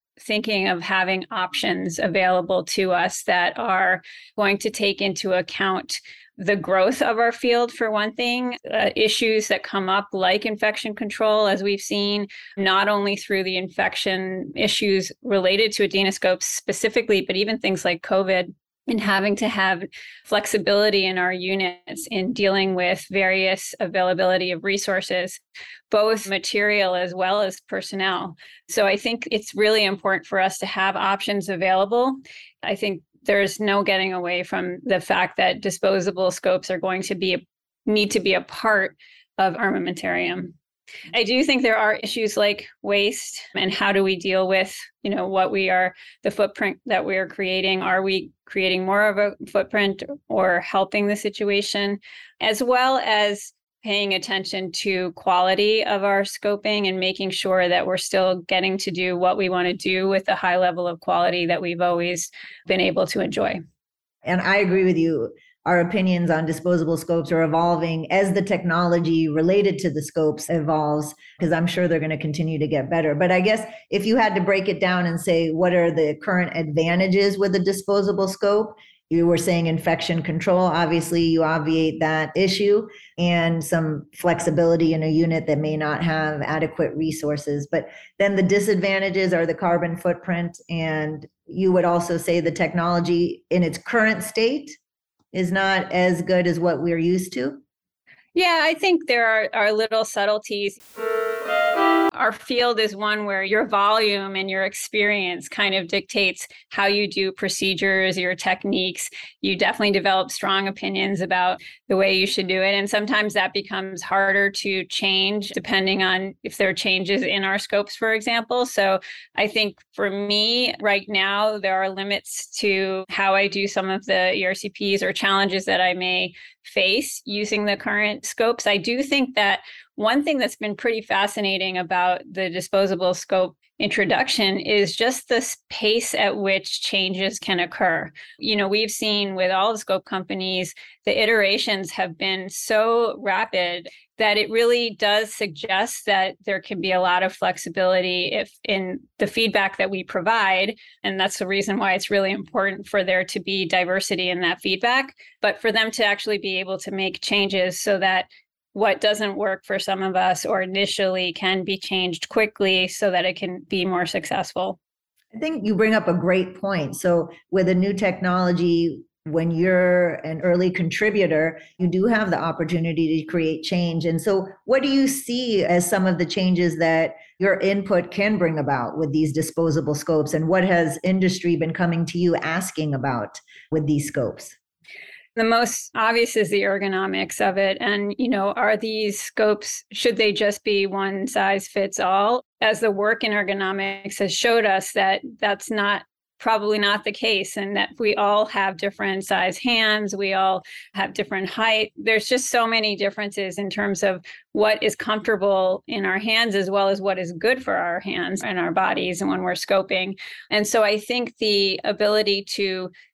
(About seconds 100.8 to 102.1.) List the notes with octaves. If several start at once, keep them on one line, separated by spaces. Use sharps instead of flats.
A3 A#4
D#5 F5
E4 G4